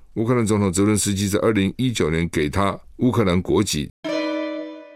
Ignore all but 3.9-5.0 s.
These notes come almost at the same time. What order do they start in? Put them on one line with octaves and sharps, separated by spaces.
D#4 D5 B4